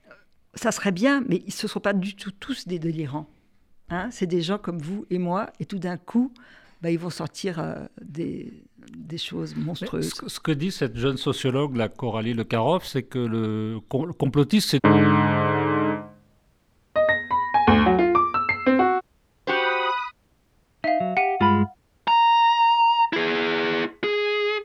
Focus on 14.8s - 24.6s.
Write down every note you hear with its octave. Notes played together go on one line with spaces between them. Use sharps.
G#2 D3
D#5
A#6
B5
G#5
D2
F#3
F4
D6
E6
C7
C4
F#4
F#4 G4 C5 B5 D#6 F#6
D#4 E5 F5
F#3
G4 F#5 D#7
G2 G#3 F4 B5
A#5
E4 G#4
G#4